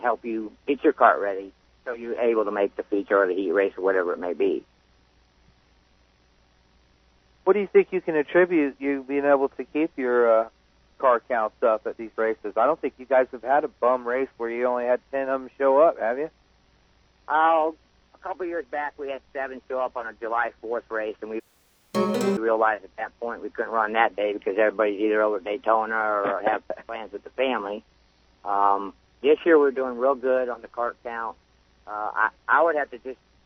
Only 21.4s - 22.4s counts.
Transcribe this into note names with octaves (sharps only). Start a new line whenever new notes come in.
F#3 G#3
B3
G3 C4